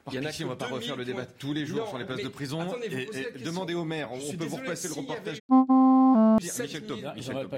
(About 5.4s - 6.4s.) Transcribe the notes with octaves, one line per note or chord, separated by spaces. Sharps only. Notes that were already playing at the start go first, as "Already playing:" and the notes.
C4
C4
A3